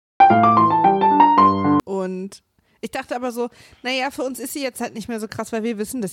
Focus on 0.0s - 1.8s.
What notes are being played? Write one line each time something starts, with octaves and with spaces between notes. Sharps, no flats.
G5
A2 F5
D6
E3 C6
A5
G3 G5
A5
D4
A#5
G2 C6
D3